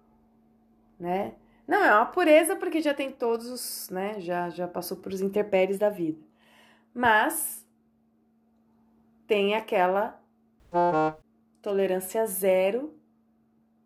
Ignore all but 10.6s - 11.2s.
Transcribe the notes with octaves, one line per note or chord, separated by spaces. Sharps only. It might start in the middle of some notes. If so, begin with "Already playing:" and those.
F3
D#3